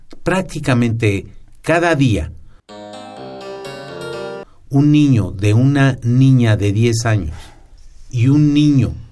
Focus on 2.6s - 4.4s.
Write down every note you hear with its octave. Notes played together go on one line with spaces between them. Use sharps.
G#2
C4
C2
G3
C#3 C#5
F2
A#4
G3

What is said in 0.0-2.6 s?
prácticamente cada día